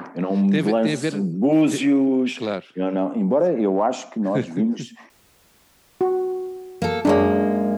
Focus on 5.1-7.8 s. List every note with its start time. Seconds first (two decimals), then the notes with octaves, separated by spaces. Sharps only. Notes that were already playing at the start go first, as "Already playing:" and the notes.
6.01 F#4
6.82 A#3 A4
7.05 F#2 G#3 A#3 D4 C#5